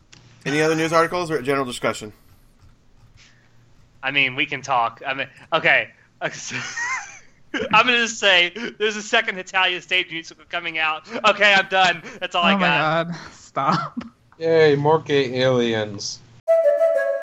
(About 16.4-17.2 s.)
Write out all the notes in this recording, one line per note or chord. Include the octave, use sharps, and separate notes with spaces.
E5
D5
E5
C#5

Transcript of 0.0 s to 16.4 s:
Any other news articles or general discussion? I mean, we can talk. I mean, okay. I'm gonna just say there's a second Hetalia stage musical coming out. Okay, I'm done. That's all oh I my got. god. Stop. Yay, more gay aliens.